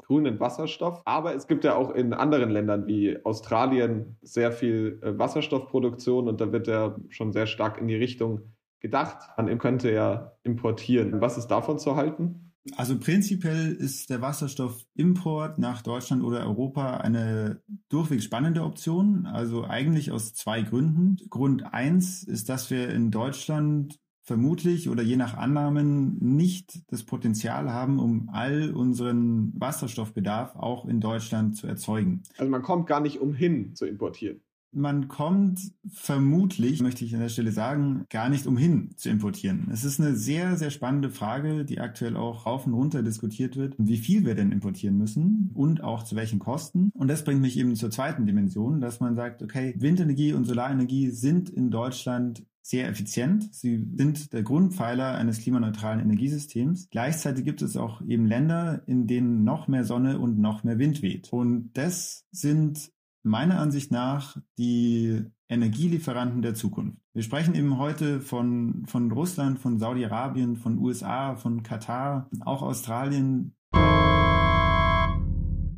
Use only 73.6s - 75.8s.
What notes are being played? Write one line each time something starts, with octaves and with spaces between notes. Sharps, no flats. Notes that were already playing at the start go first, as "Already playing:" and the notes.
D1 F2 D#3 E4 C6 C#6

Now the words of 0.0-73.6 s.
grünen Wasserstoff. Aber es gibt ja auch in anderen Ländern wie Australien sehr viel äh, Wasserstoffproduktion und da wird ja schon sehr stark in die Richtung gedacht. Man könnte ja importieren. Was ist davon zu halten? Also prinzipiell ist der Wasserstoffimport nach Deutschland oder Europa eine durchweg spannende Option. Also eigentlich aus zwei Gründen. Grund eins ist, dass wir in Deutschland vermutlich oder je nach Annahmen nicht das Potenzial haben, um all unseren Wasserstoffbedarf auch in Deutschland zu erzeugen. Also man kommt gar nicht umhin zu importieren. Man kommt vermutlich, möchte ich an der Stelle sagen, gar nicht umhin zu importieren. Es ist eine sehr, sehr spannende Frage, die aktuell auch rauf und runter diskutiert wird, wie viel wir denn importieren müssen und auch zu welchen Kosten. Und das bringt mich eben zur zweiten Dimension, dass man sagt, okay, Windenergie und Solarenergie sind in Deutschland sehr effizient. Sie sind der Grundpfeiler eines klimaneutralen Energiesystems. Gleichzeitig gibt es auch eben Länder, in denen noch mehr Sonne und noch mehr Wind weht. Und das sind meiner Ansicht nach die Energielieferanten der Zukunft. Wir sprechen eben heute von, von Russland, von Saudi-Arabien, von USA, von Katar, auch Australien,